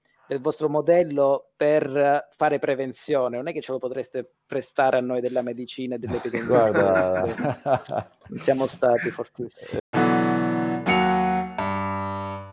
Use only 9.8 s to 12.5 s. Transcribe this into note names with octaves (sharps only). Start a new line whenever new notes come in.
B2 D3 E3 F#3 B3
D#2 F#3 F#4 C#7 F7
G2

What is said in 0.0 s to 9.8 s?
del vostro modello per fare prevenzione. Non è che ce lo potreste prestare a noi della medicina e dell'epidemia. Guarda, siamo stati fortissimi.